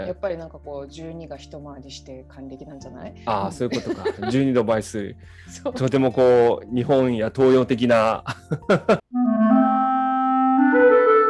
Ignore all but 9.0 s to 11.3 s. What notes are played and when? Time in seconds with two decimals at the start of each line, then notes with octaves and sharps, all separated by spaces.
9.13 B3
9.26 A3
9.38 A3
9.50 C4
10.58 D4
10.74 B4
10.90 A4
11.07 A4